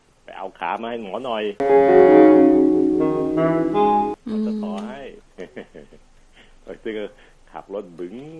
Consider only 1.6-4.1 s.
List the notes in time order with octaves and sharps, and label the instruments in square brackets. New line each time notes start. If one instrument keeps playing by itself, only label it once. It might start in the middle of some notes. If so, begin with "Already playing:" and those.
Already playing: [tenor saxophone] C#3
[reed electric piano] G#4
F#4
D#4
C#4
[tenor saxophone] D#3
E3
G#3